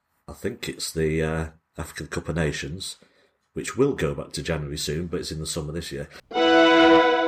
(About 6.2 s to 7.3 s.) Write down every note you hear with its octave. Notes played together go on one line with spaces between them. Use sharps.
E4 B4 F#5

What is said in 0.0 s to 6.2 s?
I think it's the, uh, African Cup of Nations which will go back to January soon, but it's in the summer this year.